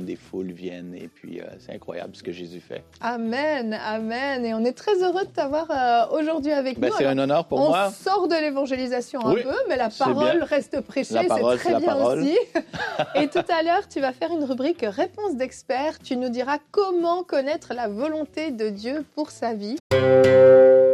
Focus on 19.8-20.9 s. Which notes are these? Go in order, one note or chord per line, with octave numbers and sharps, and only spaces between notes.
C3
C3